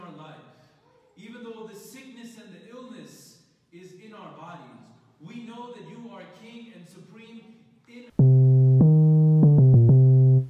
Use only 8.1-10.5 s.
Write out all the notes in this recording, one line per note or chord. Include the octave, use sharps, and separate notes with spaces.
C3
D#3
D3
C3
A#2
C3